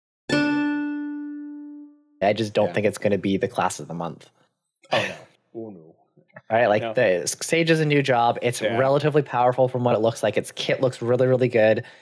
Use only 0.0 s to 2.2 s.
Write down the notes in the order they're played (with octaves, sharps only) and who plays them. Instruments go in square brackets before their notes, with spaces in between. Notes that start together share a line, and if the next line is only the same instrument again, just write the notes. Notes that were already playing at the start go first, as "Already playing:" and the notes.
[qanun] D4 A5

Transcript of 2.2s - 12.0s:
I just don't Yeah. think it's going to be the class of the month. oh no, oh no. Right? Like No. the Sage is a new job. It's Yeah. relatively powerful from what it looks like. Its kit looks really, really good.